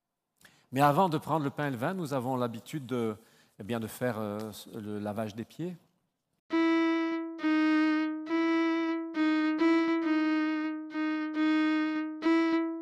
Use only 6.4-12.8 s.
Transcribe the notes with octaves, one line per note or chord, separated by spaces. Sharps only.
E4
D#4
E4
D#4
E4
D#4
D#4
D#4
E4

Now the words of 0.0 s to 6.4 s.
Mais avant de prendre le pain et le vin, nous avons l'habitude de, eh bien, de faire euh, le lavage des pieds.